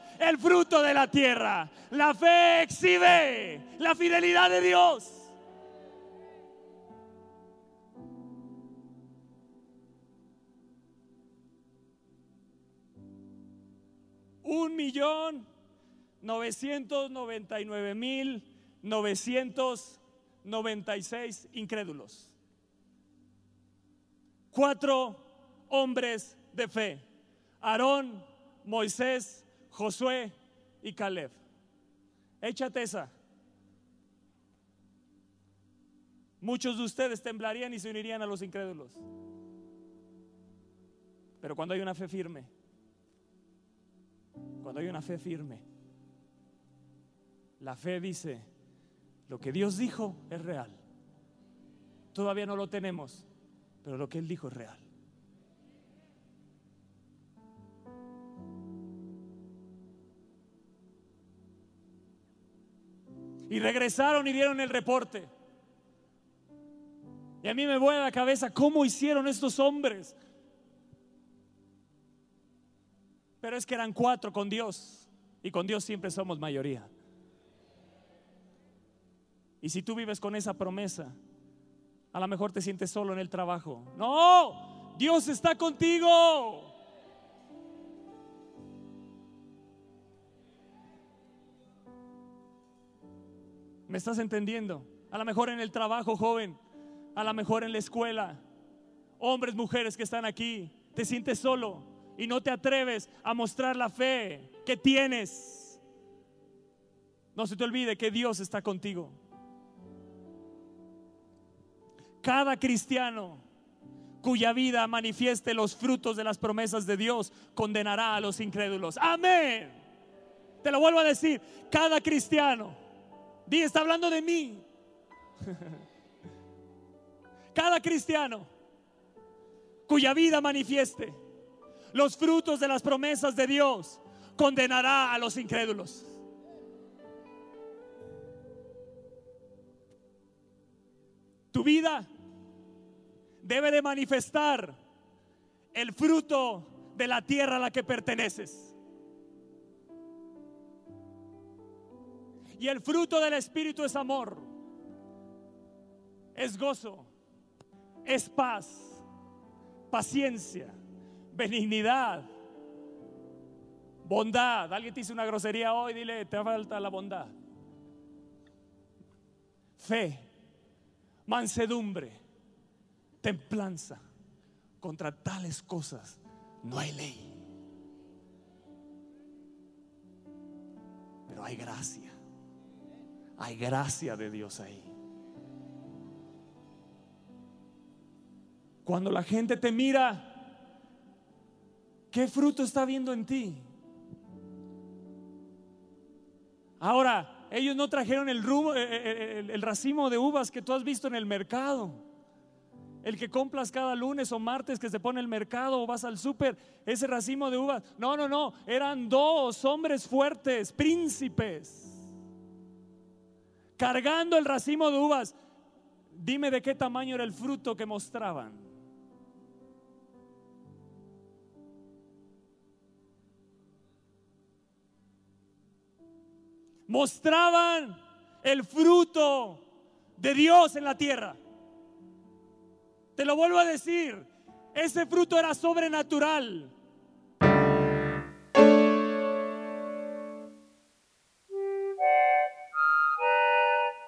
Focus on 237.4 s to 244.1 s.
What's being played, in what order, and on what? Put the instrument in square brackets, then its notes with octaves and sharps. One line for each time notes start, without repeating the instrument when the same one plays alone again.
[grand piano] C#2 D3 G3 A3
[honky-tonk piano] A3 D4 C#5
[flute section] G4
C5 D5 F#5 G5
D#6 F6
B4 D5 G#5 A#5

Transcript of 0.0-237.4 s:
el fruto de la tierra. La fe exhibe la fidelidad de Dios. Un millón novecientos noventa y nueve mil novecientos noventa y seis incrédulos. Cuatro hombres de fe. Aarón, Moisés, Josué y Caleb. Échate esa. Muchos de ustedes temblarían y se unirían a los incrédulos. Pero cuando hay una fe firme, cuando hay una fe firme, la fe dice, lo que Dios dijo es real. Todavía no lo tenemos, pero lo que Él dijo es real. Y regresaron y dieron el reporte. Y a mí me vuela la cabeza cómo hicieron estos hombres. Pero es que eran cuatro con Dios. Y con Dios siempre somos mayoría. Y si tú vives con esa promesa, a lo mejor te sientes solo en el trabajo. No, Dios está contigo. ¿Me estás entendiendo? A lo mejor en el trabajo, joven. A lo mejor en la escuela. Hombres, mujeres que están aquí. Te sientes solo y no te atreves a mostrar la fe que tienes. No se te olvide que Dios está contigo. Cada cristiano cuya vida manifieste los frutos de las promesas de Dios condenará a los incrédulos. Amén. Te lo vuelvo a decir, cada cristiano, di, está hablando de mí. Cada cristiano cuya vida manifieste los frutos de las promesas de Dios condenará a los incrédulos. Tu vida debe de manifestar el fruto de la tierra a la que perteneces. Y el fruto del Espíritu es amor, es gozo, es paz, paciencia, benignidad, bondad. Alguien te dice una grosería hoy, dile, te falta la bondad. Fe, mansedumbre, templanza. Contra tales cosas no hay ley. Pero hay gracia. Hay gracia de Dios ahí. Cuando la gente te mira, ¿qué fruto está viendo en ti? Ahora, ellos no trajeron el, eh, eh, el, el, racimo de uvas que tú has visto en el mercado. El que compras cada lunes o martes que se pone el mercado o vas al súper, ese racimo de uvas. No, no, no. Eran dos hombres fuertes, príncipes cargando el racimo de uvas. Dime de qué tamaño era el fruto que mostraban. Mostraban el fruto de Dios en la tierra. Te lo vuelvo a decir, ese fruto era sobrenatural.